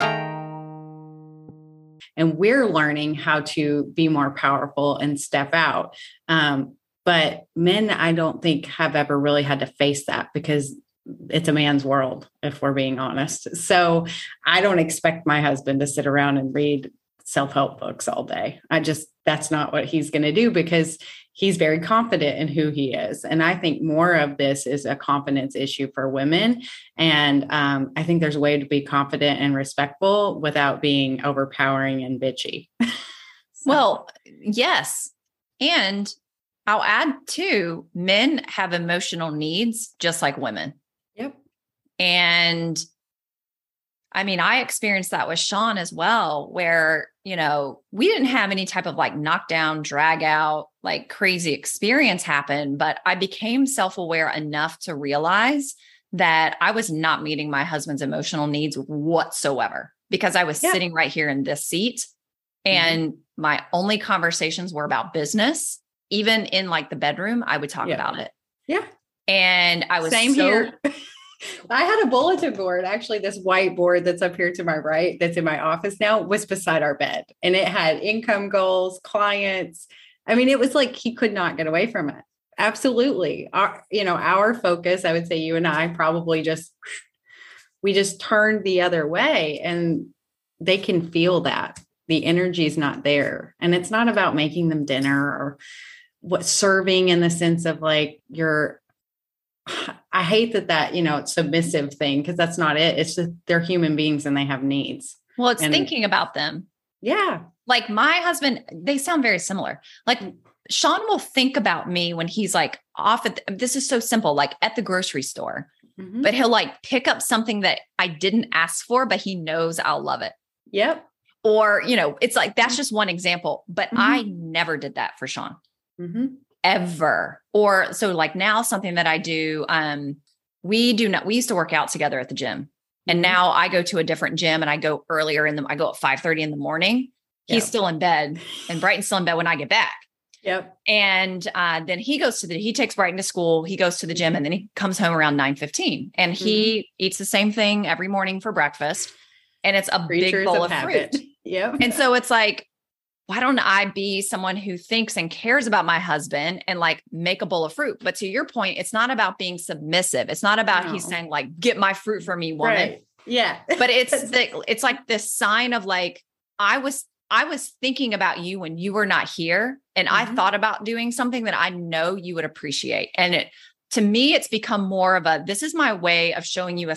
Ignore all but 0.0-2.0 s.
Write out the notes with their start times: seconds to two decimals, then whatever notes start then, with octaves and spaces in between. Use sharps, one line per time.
0.01 D#3 A3 G#4 F5 G5 A#5